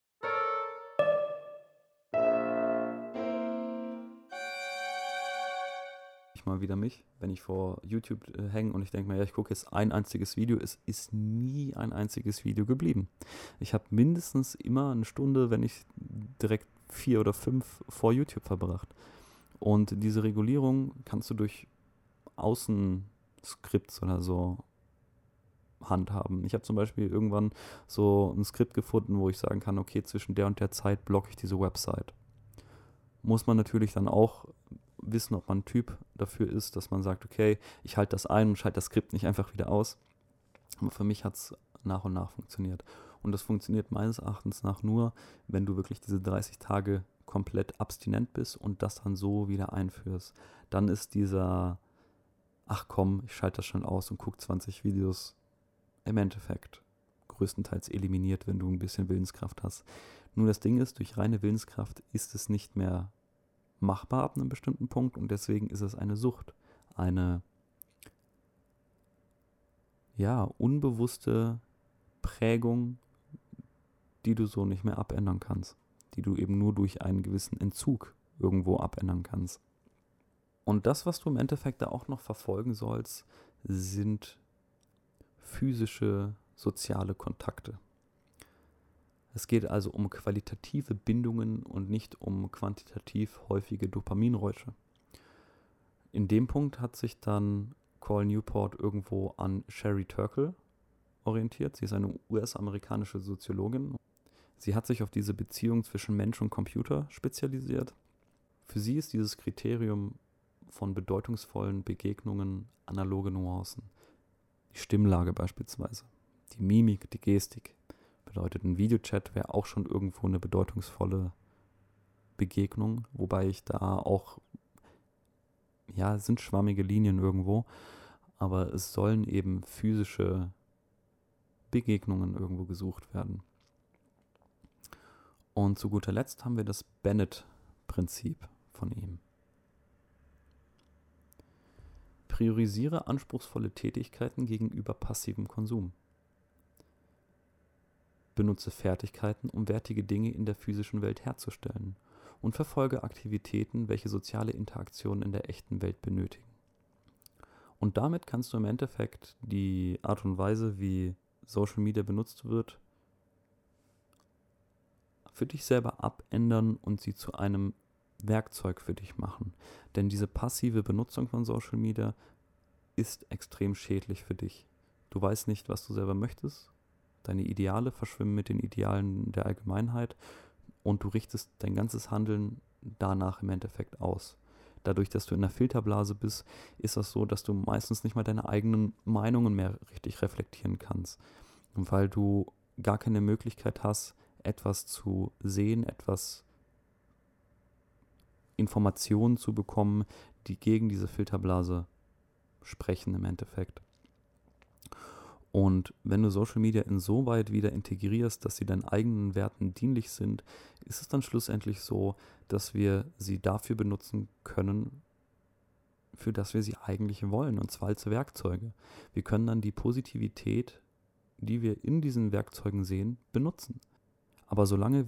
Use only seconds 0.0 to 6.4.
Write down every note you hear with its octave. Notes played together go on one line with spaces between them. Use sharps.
A4 A#4 C#5 D5
D5
A#1 E5
A#3 C4 E4 A#4 C5 E5
C#5 F#5 G5